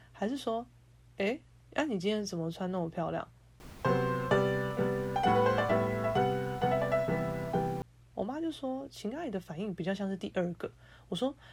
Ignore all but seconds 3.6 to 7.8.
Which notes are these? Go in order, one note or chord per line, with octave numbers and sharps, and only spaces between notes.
C3 F#3 B3 C5
C3 G3 B3 D5
C3 G3 B3
G5
A2 G3 B3 F#5
B4
C5
D5
A2 G3 B3 E5
E5
C3 G3 B3 F#5
C3 G3 B3 F#5
E5
D5
E5
C3 E3 G3 B3
C3 E3 G3 B3 G5